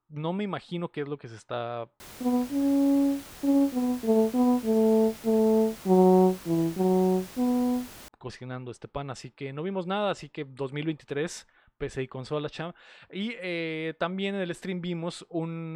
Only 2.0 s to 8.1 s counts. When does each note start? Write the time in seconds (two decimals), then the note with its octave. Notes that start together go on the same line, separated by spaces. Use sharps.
2.21 B3
2.52 C#4
3.43 C#4
3.73 B3
4.03 A3
4.34 B3
4.65 A3
5.25 A3
5.86 F#3
6.46 E3
6.77 F#3
7.38 B3